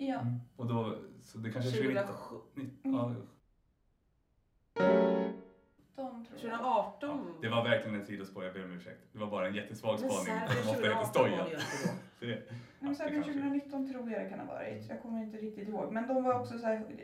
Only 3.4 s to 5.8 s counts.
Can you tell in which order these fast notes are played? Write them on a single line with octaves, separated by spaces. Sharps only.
A#4 F#3 C#4 G3 A3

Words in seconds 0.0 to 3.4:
Ja, Och då, så det kanske är 2019. 2017. Ja,